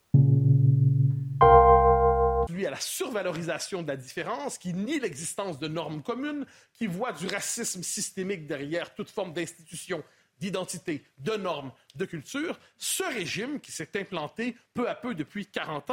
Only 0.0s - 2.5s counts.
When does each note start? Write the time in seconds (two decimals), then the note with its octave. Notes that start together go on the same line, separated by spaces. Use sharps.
0.14 A#2 C#3
1.41 C2 A#4 F5 G5 C6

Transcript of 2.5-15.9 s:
lui, à la survalorisation de la différence, qui nie l'existence de normes communes, qui voit du racisme systémique derrière toute forme d'institution d'identité, de normes, de culture, ce régime qui s'est implanté peu à peu depuis 40